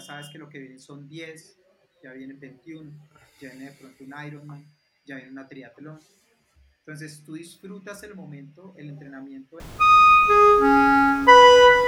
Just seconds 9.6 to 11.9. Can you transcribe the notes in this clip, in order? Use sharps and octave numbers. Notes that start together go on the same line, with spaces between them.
D#6
G#4
C#4
B4 B5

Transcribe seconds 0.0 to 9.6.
sabes que lo que viene son 10, ya viene 21, ya viene de pronto un Ironman, ya viene una triatlón. Entonces tú disfrutas el momento, el entrenamiento